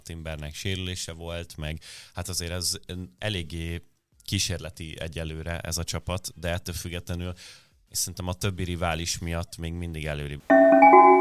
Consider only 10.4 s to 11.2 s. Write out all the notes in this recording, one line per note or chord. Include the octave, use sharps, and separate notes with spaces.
C#4 E5
C#4
G#5
F#4